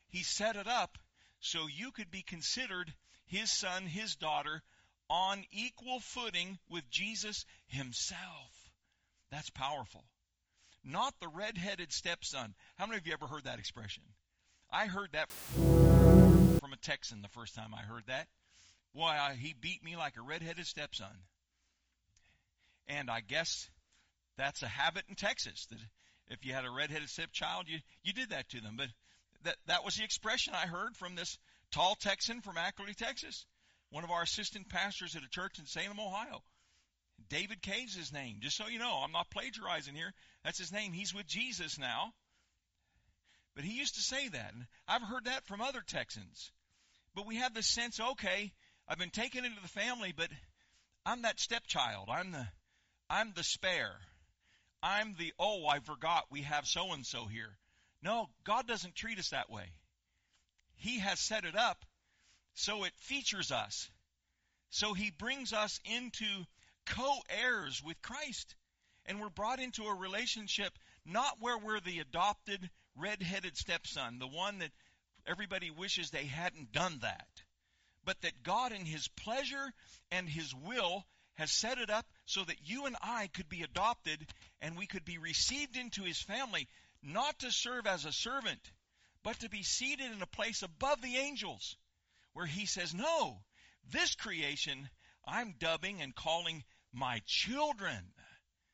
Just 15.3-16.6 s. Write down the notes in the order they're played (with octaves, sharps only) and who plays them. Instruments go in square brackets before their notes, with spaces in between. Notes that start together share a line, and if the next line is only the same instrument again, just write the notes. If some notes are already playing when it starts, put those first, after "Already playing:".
[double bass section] C2 G2 C#3 E3 F#3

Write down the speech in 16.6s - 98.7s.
from a Texan the first time I heard that. Boy, he beat me like a red-headed stepson. And I guess that's a habit in Texas that if you had a red-headed stepchild, you you did that to them. But that that was the expression I heard from this tall Texan from Ackley, Texas one of our assistant pastors at a church in Salem, Ohio. David Cage's his name. Just so you know, I'm not plagiarizing here. That's his name. He's with Jesus now. But he used to say that. And I've heard that from other Texans. But we have this sense, okay, I've been taken into the family, but I'm that stepchild. I'm the, I'm the spare. I'm the, oh, I forgot we have so and so here. No, God doesn't treat us that way. He has set it up so it features us. So he brings us into co-heirs with Christ. And we're brought into a relationship not where we're the adopted red-headed stepson, the one that everybody wishes they hadn't done that. But that God in His pleasure and His will has set it up so that you and I could be adopted and we could be received into His family, not to serve as a servant, but to be seated in a place above the angels where he says, no, this creation I'm dubbing and calling my children.